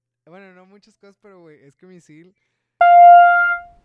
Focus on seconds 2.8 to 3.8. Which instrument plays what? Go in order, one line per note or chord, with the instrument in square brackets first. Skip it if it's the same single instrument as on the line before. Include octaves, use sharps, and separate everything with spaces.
[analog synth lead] F5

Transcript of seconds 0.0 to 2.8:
Bueno, no muchas cosas, pero, güey, es que Misil